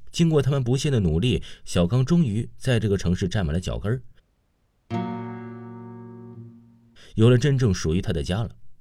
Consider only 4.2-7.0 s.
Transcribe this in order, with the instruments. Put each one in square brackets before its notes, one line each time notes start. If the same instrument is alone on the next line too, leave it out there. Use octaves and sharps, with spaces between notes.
[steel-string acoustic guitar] A#2 F#3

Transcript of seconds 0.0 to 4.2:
经过他们不懈的努力，小刚终于在这个城市站稳了脚跟